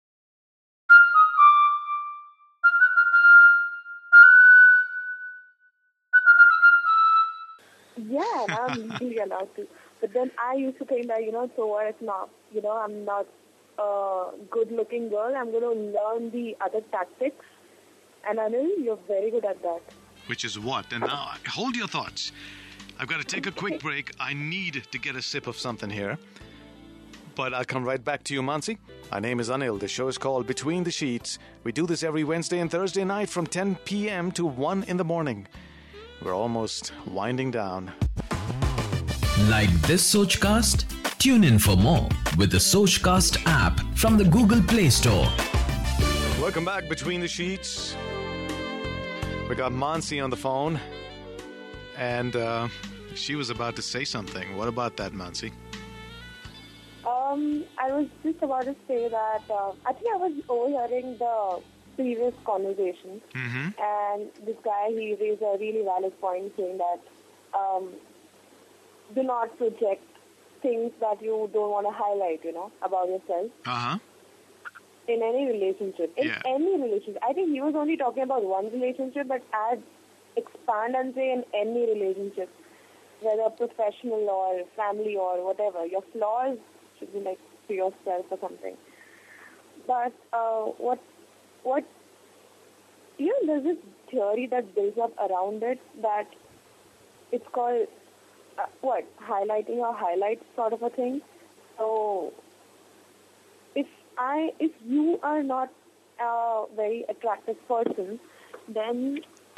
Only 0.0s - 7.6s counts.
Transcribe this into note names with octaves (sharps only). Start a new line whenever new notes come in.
F6
D#6
D6
F6
F#6
F6
F6
F6
F#6
F#6
F6
F6
E6
F6
E6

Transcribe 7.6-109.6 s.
Yeah, and I'm legally allowed to. But then I used to think that, you know, so what, it's not, you know, I'm not a good-looking girl. I'm going to learn the other tactics. And Anil, you're very good at that. Which is what? And now, hold your thoughts. I've got to take a quick break. I need to get a sip of something here. But I'll come right back to you, Mansi. My name is Anil. The show is called Between the Sheets. We do this every Wednesday and Thursday night from 10 p.m. to 1 in the morning. We're almost winding down. Like this Sochcast? Tune in for more with the Sochcast app from the Google Play Store. Welcome back, Between the Sheets. We got Mansi on the phone. And uh, she was about to say something. What about that, Mansi? Um, I was just about to say that uh, think I was overhearing the previous conversation, Mm-hmm. and this guy he raised a really valid point, saying that um, do not project things that you don't want to highlight, you know, about yourself Uh huh. in any relationship. In Yeah. any relationship, I think he was only talking about one relationship, but add expand and say in any relationship, whether professional or family or whatever, your flaws should be like to yourself or something. But uh, what what you know, there's this theory that builds up around it that it's called uh, what highlighting or highlight sort of a thing. So if I if you are not a very attractive person, then